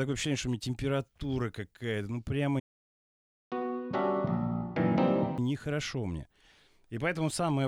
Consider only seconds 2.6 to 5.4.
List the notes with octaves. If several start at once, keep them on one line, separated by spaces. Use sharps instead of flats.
B3 F#4
G3 C#4 D4 F#4 A#4 E5
A#1
F#2 A#2 D#3 E3
E3 G3 A#3 C4 D#4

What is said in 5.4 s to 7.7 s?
нехорошо мне. И поэтому самое